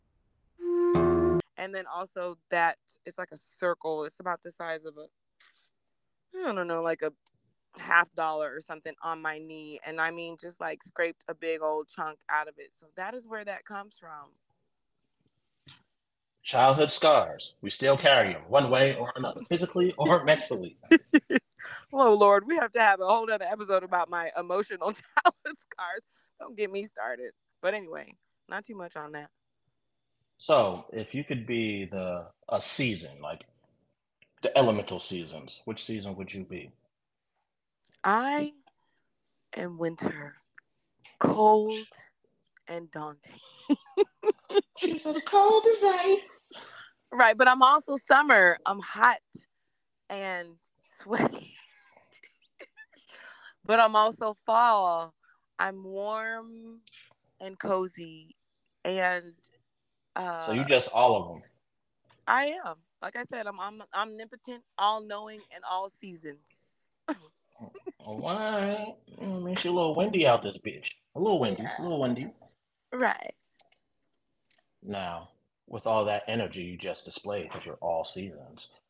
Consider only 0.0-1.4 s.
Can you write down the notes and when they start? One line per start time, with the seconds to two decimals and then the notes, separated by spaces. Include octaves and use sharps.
0.60 F4
0.95 E2